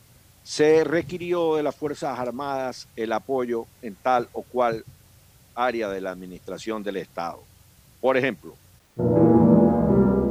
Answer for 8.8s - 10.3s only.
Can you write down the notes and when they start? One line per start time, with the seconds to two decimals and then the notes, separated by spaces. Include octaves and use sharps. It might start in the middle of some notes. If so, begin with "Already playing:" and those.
8.98 F1 A#2
9.16 E2 E3 G#3
9.33 F1
9.52 E2 E3 G#3
9.69 C#2
9.86 C3 G3 A#3
10.04 C#2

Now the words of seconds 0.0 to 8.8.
se requirió de las Fuerzas Armadas el apoyo en tal o cual área de la administración del Estado. Por ejemplo,